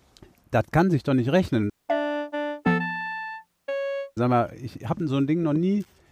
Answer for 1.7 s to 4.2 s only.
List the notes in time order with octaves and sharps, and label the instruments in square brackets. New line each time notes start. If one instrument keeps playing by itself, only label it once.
[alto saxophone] D4 [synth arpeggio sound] E5
[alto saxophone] D4
[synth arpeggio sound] F3 B3 [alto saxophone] A4
[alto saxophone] A5
C#5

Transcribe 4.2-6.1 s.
Sag mal, ich habe so ein Ding noch nie